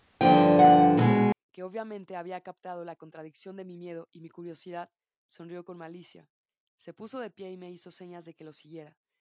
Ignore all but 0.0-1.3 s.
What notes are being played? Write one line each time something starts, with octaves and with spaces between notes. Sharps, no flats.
G2 D3 F3 G5
F#5
B2 G#3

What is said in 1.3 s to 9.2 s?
que obviamente había captado la contradicción de mi miedo y mi curiosidad, sonrió con malicia. Se puso de pie y me hizo señas de que lo siguiera.